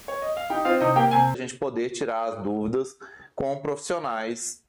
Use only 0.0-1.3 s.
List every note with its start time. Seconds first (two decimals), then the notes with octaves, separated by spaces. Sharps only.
0.08 C#5
0.22 D#5
0.37 F5
0.50 D#4 G4 G5
0.65 C4 F4 F5
0.80 C3 D#4 D#5
0.96 A#3 G4 G5
1.11 C3 G#5